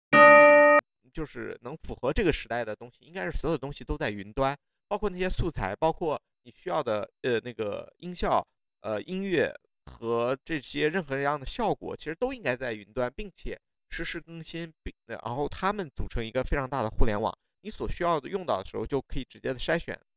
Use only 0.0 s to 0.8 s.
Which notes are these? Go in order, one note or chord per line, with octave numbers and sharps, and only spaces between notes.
D4 D#6 A#6 D7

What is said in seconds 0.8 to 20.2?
就是能符合这个时代的东西，应该是所有东西都在云端，包括那些素材，包括你需要的呃那个音效、呃音乐和这些任何一样的效果，其实都应该在云端，并且实时更新，并然后它们组成一个非常大的互联网，你所需要的用到的时候就可以直接的筛选，